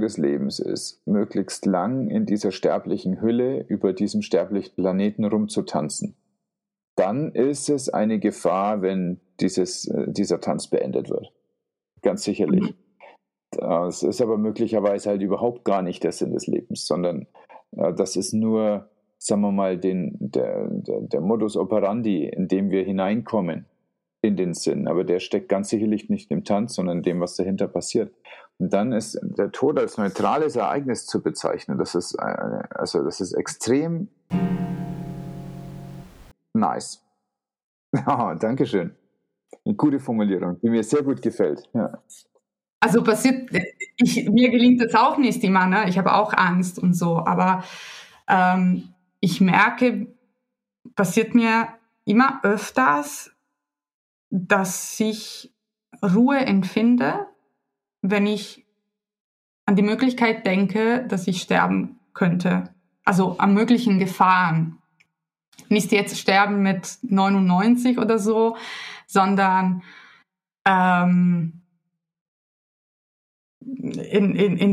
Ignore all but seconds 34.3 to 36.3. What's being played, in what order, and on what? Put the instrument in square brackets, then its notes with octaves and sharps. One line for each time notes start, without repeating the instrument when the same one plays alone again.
[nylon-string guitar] C#3 F3 F#3 D#4 G4 A#4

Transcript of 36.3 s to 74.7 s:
nice. Ja, danke schön. Eine gute Formulierung, die mir sehr gut gefällt. Ja. Also passiert, ich, mir gelingt das auch nicht immer, ne? Ich habe auch Angst und so, aber ähm, ich merke, passiert mir immer öfters, dass ich Ruhe empfinde, wenn ich an die Möglichkeit denke, dass ich sterben könnte. Also an möglichen Gefahren. Nicht jetzt sterben mit 99 oder so, sondern ähm, in, in, in